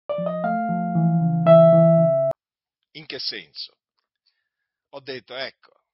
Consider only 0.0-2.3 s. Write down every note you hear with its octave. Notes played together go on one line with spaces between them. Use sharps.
D5
F3
D#5
A3 F5
F3
E3
C#3
E3 E5
E3
C#3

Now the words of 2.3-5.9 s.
in che senso? Ho detto, ecco,